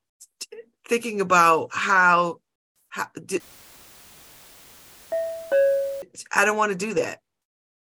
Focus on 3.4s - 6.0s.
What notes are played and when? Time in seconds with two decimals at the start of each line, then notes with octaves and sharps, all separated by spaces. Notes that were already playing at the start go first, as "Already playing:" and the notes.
5.12 E5
5.52 C#5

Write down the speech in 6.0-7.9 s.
I don't want to do that.